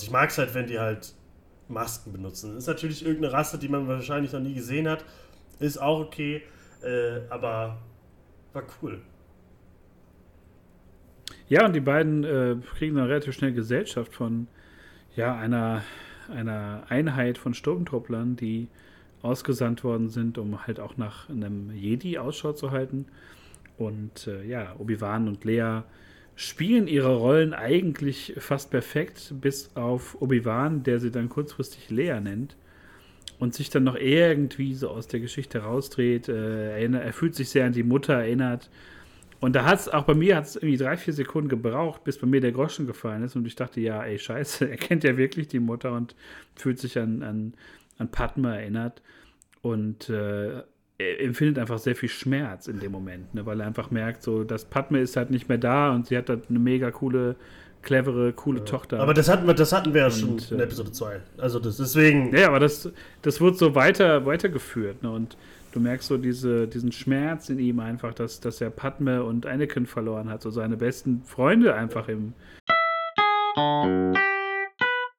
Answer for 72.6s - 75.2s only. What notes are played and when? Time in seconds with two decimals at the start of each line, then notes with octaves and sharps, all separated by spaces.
72.70 E5
73.18 G#4
73.57 D3
73.83 F#2
74.15 G4
74.81 B4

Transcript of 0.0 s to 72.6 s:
Ich mag es halt, wenn die halt Masken benutzen. Ist natürlich irgendeine Rasse, die man wahrscheinlich noch nie gesehen hat. Ist auch okay, äh, aber war cool. Ja, und die beiden äh, kriegen dann relativ schnell Gesellschaft von ja, einer, einer Einheit von Sturmtrupplern, die ausgesandt worden sind, um halt auch nach einem Jedi Ausschau zu halten. Und äh, ja, Obi-Wan und Lea spielen ihre Rollen eigentlich fast perfekt, bis auf Obi-Wan, der sie dann kurzfristig Lea nennt und sich dann noch irgendwie so aus der Geschichte rausdreht. Äh, er fühlt sich sehr an die Mutter erinnert und da hat es auch bei mir hat's irgendwie drei, vier Sekunden gebraucht, bis bei mir der Groschen gefallen ist. Und ich dachte, ja, ey, scheiße, er kennt ja wirklich die Mutter und fühlt sich an, an, an Padma erinnert. Und äh, er empfindet einfach sehr viel Schmerz in dem Moment, ne, weil er einfach merkt, so, dass Padme ist halt nicht mehr da und sie hat halt eine mega coole, clevere, coole ja. Tochter. Aber das hatten wir, das hatten wir ja schon in äh, Episode 2. Also das, deswegen. Ja, aber das, das wird so weiter, weitergeführt. Ne? Und du merkst so diese, diesen Schmerz in ihm einfach, dass, dass er Padme und Anakin verloren hat, so seine besten Freunde einfach im,